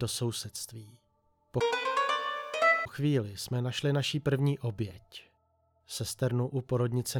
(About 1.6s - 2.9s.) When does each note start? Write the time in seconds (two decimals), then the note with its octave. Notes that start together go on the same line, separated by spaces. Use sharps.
1.61 A#4
1.72 B4
1.85 C5
1.97 C#5
2.09 D5
2.54 D#5
2.62 E5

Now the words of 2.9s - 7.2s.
chvíli jsme našli naší první oběť. Sesternu u porodnice